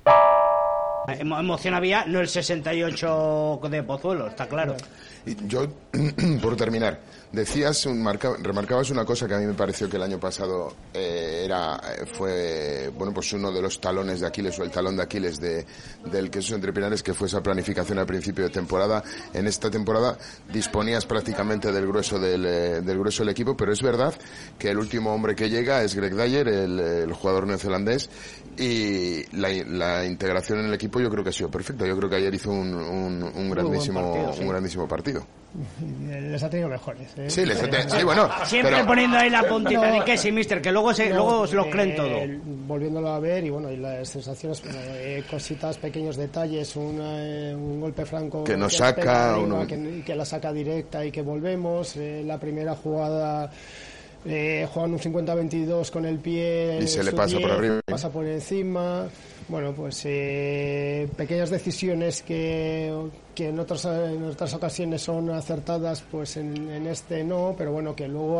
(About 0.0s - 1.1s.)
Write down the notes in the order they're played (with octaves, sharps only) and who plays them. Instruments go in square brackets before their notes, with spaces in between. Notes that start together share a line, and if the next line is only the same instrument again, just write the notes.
[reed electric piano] D5 E5 G#5 A#5 B5 D6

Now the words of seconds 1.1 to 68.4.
Ah, emo- emoción había, no el 68 de Pozuelo, está claro. Yo, por terminar, decías, un marca- remarcabas una cosa que a mí me pareció que el año pasado eh, era, eh, fue, bueno, pues uno de los talones de Aquiles o el talón de Aquiles de, del queso entre Pinares, que fue esa planificación al principio de temporada. En esta temporada disponías prácticamente del grueso del, eh, del grueso del equipo, pero es verdad que el último hombre que llega es Greg Dyer, el, el jugador neozelandés, y la, la integración en el equipo yo creo que ha sido perfecta. Yo creo que ayer hizo un, un, un grandísimo, partido, sí. un grandísimo partido. Les ha tenido mejores. ¿eh? Sí, les ha tenido- sí, bueno, Siempre pero- poniendo ahí la puntita de que sí, mister, que luego se, No, luego se lo creen eh, todo. Volviéndolo a ver y bueno, y las sensaciones, bueno, eh, cositas, pequeños detalles, una, eh, un golpe franco Que nos saca, uno- que, que la saca directa y que volvemos. la primera jugada eh, juegan un 50-22 con el pie. Y se le pasa por 10, arriba. Pasa por encima. Bueno, pues eh, pequeñas decisiones que, que en, otras, en otras ocasiones son acertadas, pues en, en este no, pero bueno, que luego